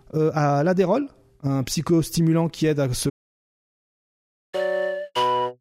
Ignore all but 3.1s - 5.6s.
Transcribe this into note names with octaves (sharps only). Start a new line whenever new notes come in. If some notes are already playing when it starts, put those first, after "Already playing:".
F#3 D5
B2 B5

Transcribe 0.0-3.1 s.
euh, à l'adérol, un psychostimulant qui aide à se